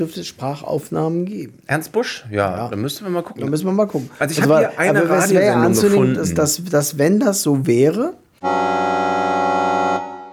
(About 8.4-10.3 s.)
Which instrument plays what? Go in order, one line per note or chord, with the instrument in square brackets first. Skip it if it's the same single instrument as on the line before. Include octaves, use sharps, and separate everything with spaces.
[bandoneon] G2 F#3 C#4